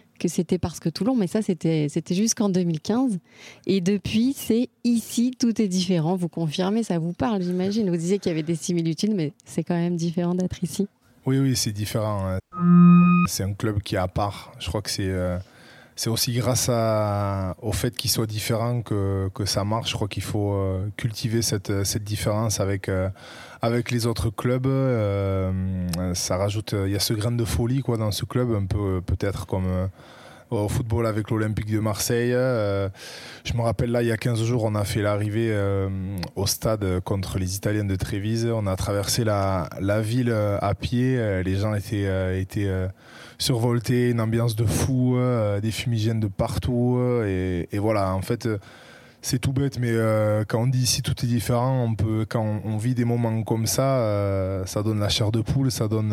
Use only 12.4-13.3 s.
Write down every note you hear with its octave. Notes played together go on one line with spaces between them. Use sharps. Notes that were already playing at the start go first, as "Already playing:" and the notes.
F3 D#6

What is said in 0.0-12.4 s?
que c'était parce que Toulon, mais ça, c'était, c'était jusqu'en 2015. Et depuis, c'est ici, tout est différent. Vous confirmez, ça vous parle, j'imagine. Vous disiez qu'il y avait des similitudes, mais c'est quand même différent d'être ici. Oui, oui, c'est différent.